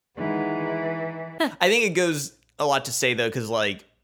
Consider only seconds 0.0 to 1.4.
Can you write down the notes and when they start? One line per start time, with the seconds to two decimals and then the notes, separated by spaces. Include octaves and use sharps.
0.18 D#3 E3 G#3 B3 D#4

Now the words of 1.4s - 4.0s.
I think it goes a lot to say though, because like